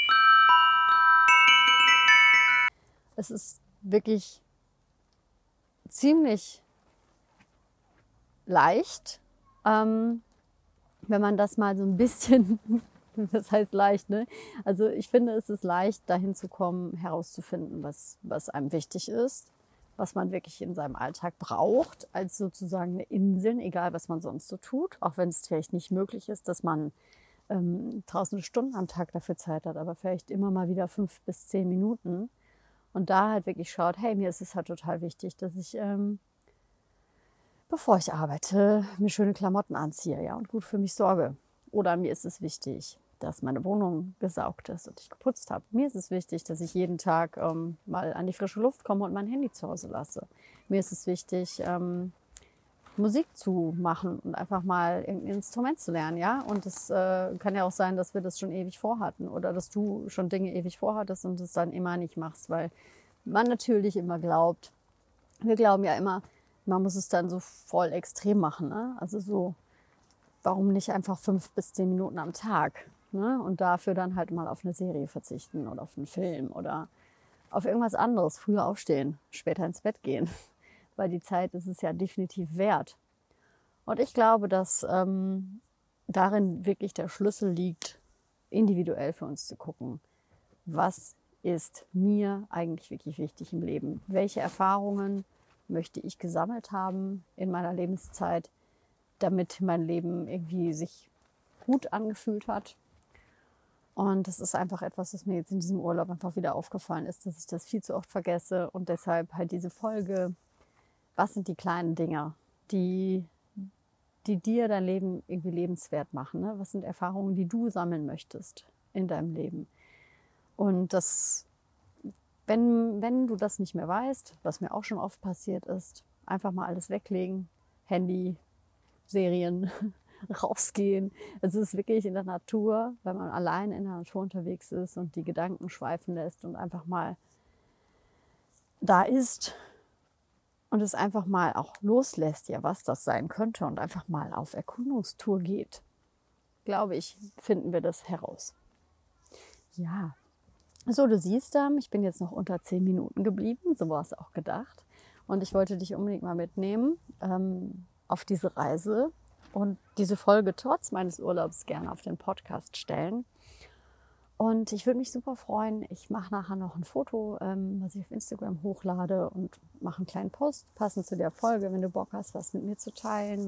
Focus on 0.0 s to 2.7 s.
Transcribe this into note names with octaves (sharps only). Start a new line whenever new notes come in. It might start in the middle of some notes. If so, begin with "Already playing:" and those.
Already playing: D7 F#7
E6 G6
B5
E6 G6
B5 C#7 E7
D7 F#7
E6 G6 D7 F#7
E7
B6 D7
B5 A6 C#7
B6 D7
F#6 B6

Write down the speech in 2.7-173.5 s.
es ist wirklich ziemlich leicht, ähm, wenn man das mal so ein bisschen, das heißt leicht, ne? Also ich finde, es ist leicht, dahin zu kommen, herauszufinden, was, was einem wichtig ist was man wirklich in seinem Alltag braucht, als sozusagen eine Insel, egal was man sonst so tut, auch wenn es vielleicht nicht möglich ist, dass man ähm, tausende Stunden am Tag dafür Zeit hat, aber vielleicht immer mal wieder fünf bis zehn Minuten und da halt wirklich schaut, hey, mir ist es halt total wichtig, dass ich, ähm, bevor ich arbeite, mir schöne Klamotten anziehe, ja, und gut für mich sorge. Oder mir ist es wichtig, dass meine Wohnung gesaugt ist und ich geputzt habe. Mir ist es wichtig, dass ich jeden Tag ähm, mal an die frische Luft komme und mein Handy zu Hause lasse. Mir ist es wichtig, ähm, Musik zu machen und einfach mal irgendein Instrument zu lernen, ja. Und es äh, kann ja auch sein, dass wir das schon ewig vorhatten oder dass du schon Dinge ewig vorhattest und es dann immer nicht machst, weil man natürlich immer glaubt, wir glauben ja immer, man muss es dann so voll extrem machen, ne? Also so, warum nicht einfach fünf bis zehn Minuten am Tag? Ne? Und dafür dann halt mal auf eine Serie verzichten oder auf einen Film oder auf irgendwas anderes. Früher aufstehen, später ins Bett gehen. Weil die Zeit ist es ja definitiv wert. Und ich glaube, dass ähm, darin wirklich der Schlüssel liegt, individuell für uns zu gucken, was ist mir eigentlich wirklich wichtig im Leben? Welche Erfahrungen möchte ich gesammelt haben in meiner Lebenszeit, damit mein Leben irgendwie sich gut angefühlt hat, und das ist einfach etwas, was mir jetzt in diesem Urlaub einfach wieder aufgefallen ist, dass ich das viel zu oft vergesse und deshalb halt diese Folge, was sind die kleinen Dinge, die, die dir dein Leben irgendwie lebenswert machen? Ne? Was sind Erfahrungen, die du sammeln möchtest in deinem Leben? Und das, wenn, wenn du das nicht mehr weißt, was mir auch schon oft passiert ist, einfach mal alles weglegen, Handy, Serien, rausgehen. Es ist wirklich in der Natur, wenn man allein in der Natur unterwegs ist und die Gedanken schweifen lässt und einfach mal da ist und es einfach mal auch loslässt, ja, was das sein könnte und einfach mal auf Erkundungstour geht, glaube ich, finden wir das heraus. Ja, so, du siehst, ähm, ich bin jetzt noch unter zehn Minuten geblieben, so war es auch gedacht. Und ich wollte dich unbedingt mal mitnehmen ähm, auf diese Reise und diese Folge trotz meines Urlaubs gerne auf den Podcast stellen. Und ich würde mich super freuen. Ich mache nachher noch ein Foto, ähm, was ich auf Instagram hochlade und mache einen kleinen Post passend zu der Folge, wenn du Bock hast, was mit mir zu teilen,